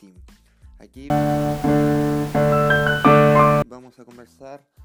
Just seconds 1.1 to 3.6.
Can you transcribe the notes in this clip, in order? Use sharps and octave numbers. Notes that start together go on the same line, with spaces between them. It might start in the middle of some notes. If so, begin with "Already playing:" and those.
Already playing: D3 A3 D4 F#5
D3 A3 D4
D3 A3 D4
E6
G6
F#6
D3 A3 D4 D6
C6
D6